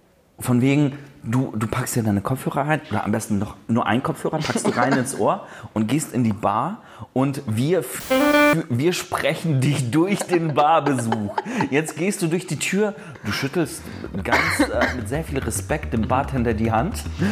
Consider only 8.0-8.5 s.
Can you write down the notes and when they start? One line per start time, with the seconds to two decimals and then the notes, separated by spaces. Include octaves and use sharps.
8.10 C4
8.20 D4
8.33 D4